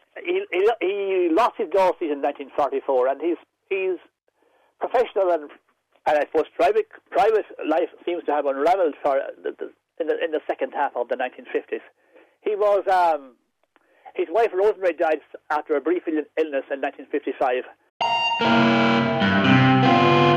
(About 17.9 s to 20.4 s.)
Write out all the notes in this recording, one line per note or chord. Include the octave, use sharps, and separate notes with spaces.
A#5
A#3 E4
G2
C3
B3 F4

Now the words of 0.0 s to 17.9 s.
he, he, he lost his Dáil seat in 1944, and he's he's professional and and I suppose private private life seems to have unravelled for the, the, in the in the second half of the 1950s. He was um, his wife Rosemary died after a brief illness in 1955,